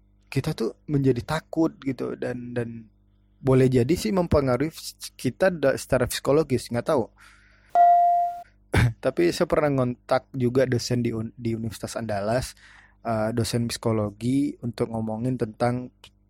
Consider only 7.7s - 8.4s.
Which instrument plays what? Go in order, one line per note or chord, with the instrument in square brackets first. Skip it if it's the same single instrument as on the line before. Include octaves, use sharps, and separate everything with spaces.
[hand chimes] F5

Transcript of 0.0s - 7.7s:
kita tuh menjadi takut gitu. Dan dan boleh jadi sih mempengaruhi kita secara psikologis nggak tahu